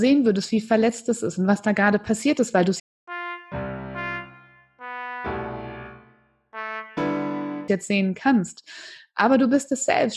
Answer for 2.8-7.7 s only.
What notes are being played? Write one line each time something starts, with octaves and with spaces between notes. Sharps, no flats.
F4
C2 C3 G3
F4
B3
C2 B2 A3 E4 G4
A3
D3 G3 B3 E4 B4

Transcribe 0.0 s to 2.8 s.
sehen würdest, wie verletzt es ist und was da gerade passiert ist, weil du es